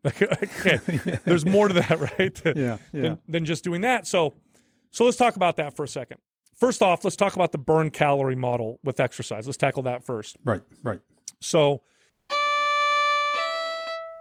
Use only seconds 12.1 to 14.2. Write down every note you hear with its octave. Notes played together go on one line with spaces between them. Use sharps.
D5
E5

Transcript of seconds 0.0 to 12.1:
There's more to that, right? yeah, yeah. Than, than, just doing that. So so let's talk about that for a second. First off, let's talk about the burn calorie model with exercise. Let's tackle that first. Right, right. So